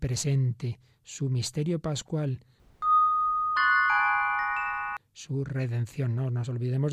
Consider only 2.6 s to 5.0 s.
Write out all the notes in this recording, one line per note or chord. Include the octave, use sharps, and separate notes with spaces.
D#6
C6 C#6 F#6 A6 C7 F#7
G#5 A5 B5 G#6 D7
A#6
E7